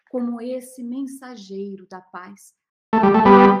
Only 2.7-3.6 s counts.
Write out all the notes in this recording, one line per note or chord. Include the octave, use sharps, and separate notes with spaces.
A3
G3
A3
G3 B3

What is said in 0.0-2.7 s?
como esse mensageiro da paz.